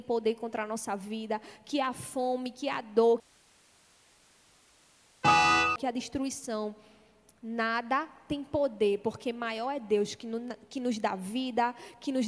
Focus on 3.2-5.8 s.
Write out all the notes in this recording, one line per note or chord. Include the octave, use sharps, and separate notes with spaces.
E2 B4 G#5 D6 D#6 E7